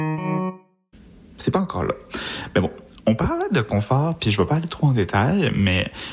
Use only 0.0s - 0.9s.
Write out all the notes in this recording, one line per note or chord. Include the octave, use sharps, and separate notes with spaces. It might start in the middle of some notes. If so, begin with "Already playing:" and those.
Already playing: D#3
F#3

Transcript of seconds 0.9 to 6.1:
c'est pas encore là. Mais bon, on parlait de confort, puis je vais pas aller trop en détail, mais